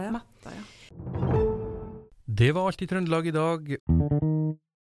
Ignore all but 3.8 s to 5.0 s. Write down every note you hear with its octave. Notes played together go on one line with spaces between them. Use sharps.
E2
D3
D3
D#3